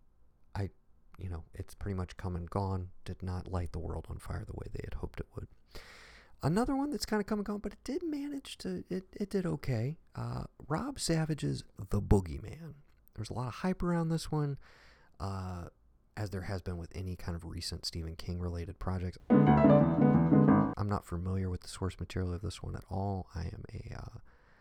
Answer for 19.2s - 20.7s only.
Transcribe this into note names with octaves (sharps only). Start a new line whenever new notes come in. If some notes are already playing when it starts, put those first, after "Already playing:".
D3 G#3 B3
D2 F#5
E5
D3 G#3 B3
D5
E2
D3 G#3 B3
E2
D3 G#3 B3
G#1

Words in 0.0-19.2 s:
I, you know, it's pretty much come and gone. Did not light the world on fire the way they had hoped it would. Another one that's kind of come and gone, but it did manage to, it, it did okay. Uh, Rob Savage's The Boogeyman. There's a lot of hype around this one, uh, as there has been with any kind of recent Stephen King related projects.